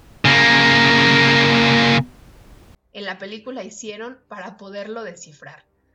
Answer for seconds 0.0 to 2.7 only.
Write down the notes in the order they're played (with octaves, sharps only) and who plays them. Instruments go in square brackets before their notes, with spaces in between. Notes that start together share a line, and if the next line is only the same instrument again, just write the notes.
[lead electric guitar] C#3 A#3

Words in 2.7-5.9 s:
en la película hicieron para poderlo descifrar.